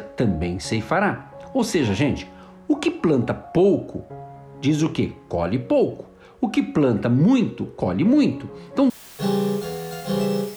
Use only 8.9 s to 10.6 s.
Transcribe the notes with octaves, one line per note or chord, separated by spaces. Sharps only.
C#3 E3 G3 C4
E2 F5
F5
C#3 E3 G3 C4
E5